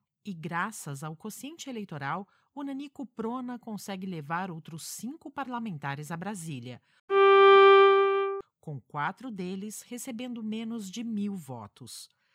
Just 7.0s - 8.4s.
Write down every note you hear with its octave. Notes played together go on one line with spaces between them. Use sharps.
G4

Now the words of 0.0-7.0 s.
E graças ao quociente eleitoral, o Nanico Prona consegue levar outros cinco parlamentares a Brasília,